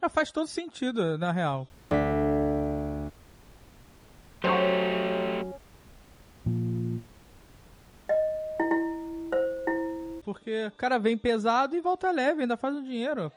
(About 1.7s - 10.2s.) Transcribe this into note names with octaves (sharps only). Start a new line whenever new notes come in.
D2 B6
F#3 A3 C#4 G4 C5 C#6
A#2 F3
D#5
E4
E4
C5
E4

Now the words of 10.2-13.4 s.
Porque o cara vem pesado e volta leve, ainda faz um dinheiro.